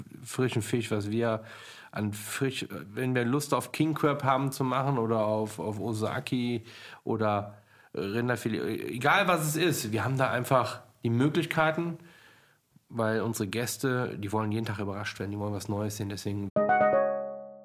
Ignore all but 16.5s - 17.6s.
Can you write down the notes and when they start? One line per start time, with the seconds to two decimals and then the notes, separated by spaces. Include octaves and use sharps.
16.56 G#3 D#5
16.69 F#5
16.81 G#3 D#5
16.93 C#5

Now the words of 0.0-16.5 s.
frischen Fisch, was wir an frisch, wenn wir Lust auf King Crab haben zu machen oder auf, auf Osaki oder Rinderfilet, egal was es ist, wir haben da einfach die Möglichkeiten, weil unsere Gäste, die wollen jeden Tag überrascht werden, die wollen was Neues sehen, deswegen